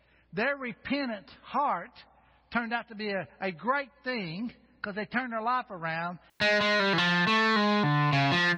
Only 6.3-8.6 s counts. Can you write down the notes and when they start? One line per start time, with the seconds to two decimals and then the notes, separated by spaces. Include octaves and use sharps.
6.41 G#3
6.61 G#3
6.80 G3
6.93 E3
6.98 F3
7.27 A3
7.56 G#3
7.83 D3
8.13 C#3
8.32 F3